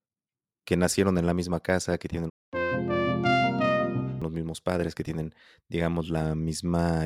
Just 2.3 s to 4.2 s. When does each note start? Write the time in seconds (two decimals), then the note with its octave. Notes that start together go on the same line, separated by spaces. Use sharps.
2.53 F2 C5
2.71 C3 F3 G#3
2.88 F2 D5
3.06 C3 F3 G#3
3.24 C3 F5
3.41 G3 A#3 F4
3.60 C3 D#5
3.77 G3 A#3 F4
3.95 C2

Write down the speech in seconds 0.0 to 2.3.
que nacieron en la misma casa, que tienen